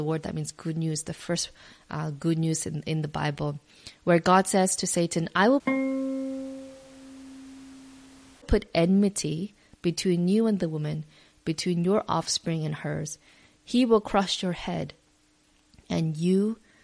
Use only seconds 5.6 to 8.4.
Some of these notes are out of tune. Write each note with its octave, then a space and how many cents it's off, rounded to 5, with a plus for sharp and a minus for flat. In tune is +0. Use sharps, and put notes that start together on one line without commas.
C4 +35